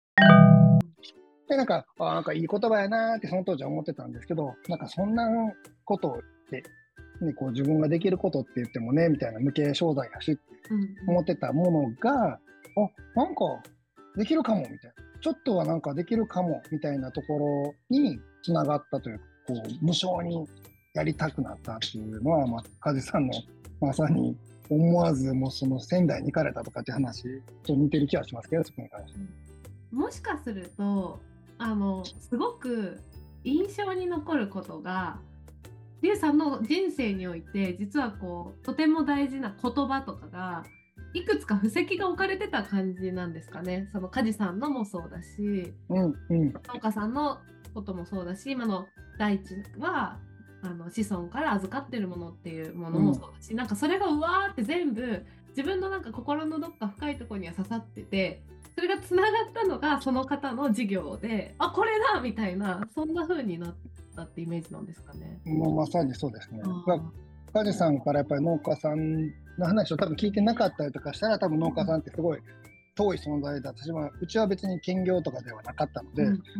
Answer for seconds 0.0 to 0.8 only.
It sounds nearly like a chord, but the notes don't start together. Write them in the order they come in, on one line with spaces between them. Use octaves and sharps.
G3 E3 D#3 B2